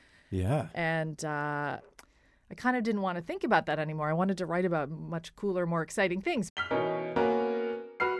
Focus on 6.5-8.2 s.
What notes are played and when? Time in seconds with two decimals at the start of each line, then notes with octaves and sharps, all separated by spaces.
6.57 F6 B6 G7
6.71 B2 E3 C#4 D#4 A#4
7.16 A#3 B3 C#4 F#4 A#4
8.00 F#4 B4 F6 C7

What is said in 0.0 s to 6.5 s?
yeah. and uh, I kind of didn't want to think about that anymore. I wanted to write about much cooler, more exciting things.